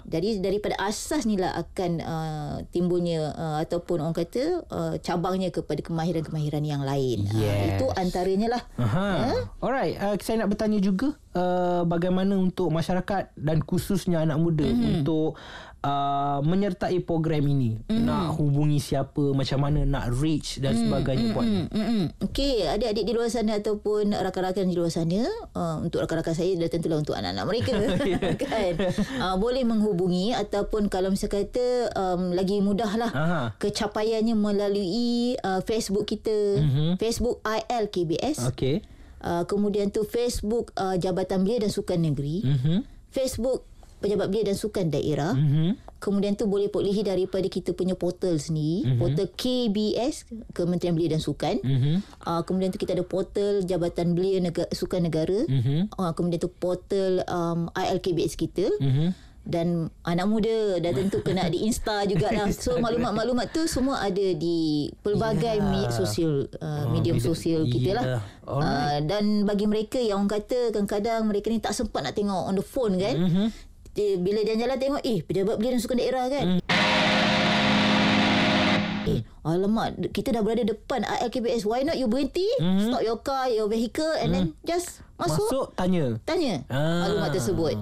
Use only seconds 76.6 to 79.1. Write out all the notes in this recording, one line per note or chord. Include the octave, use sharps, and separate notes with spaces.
F2 G#2